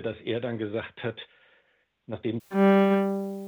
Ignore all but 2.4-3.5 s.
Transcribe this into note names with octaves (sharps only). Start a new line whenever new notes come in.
G3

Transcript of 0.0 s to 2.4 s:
dass er dann gesagt hat, nachdem